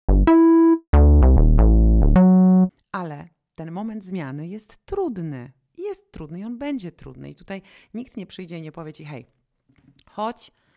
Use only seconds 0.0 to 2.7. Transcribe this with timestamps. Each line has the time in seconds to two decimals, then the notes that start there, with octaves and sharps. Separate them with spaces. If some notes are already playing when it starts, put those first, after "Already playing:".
0.09 G1
0.27 E4
0.93 D2
1.22 C2
1.37 D#1
1.58 A1
2.02 D1
2.16 F#3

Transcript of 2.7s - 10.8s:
ale ten moment zmiany jest trudny. Jest trudny i on będzie trudny. I tutaj nikt nie przyjdzie i nie powie ci, hej, chodź,